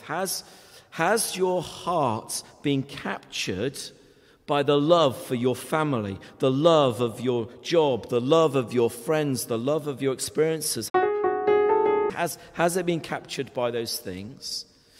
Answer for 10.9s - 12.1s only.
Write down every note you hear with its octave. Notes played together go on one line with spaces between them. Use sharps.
F#4
G#4
F#4
G#4
A4
G#4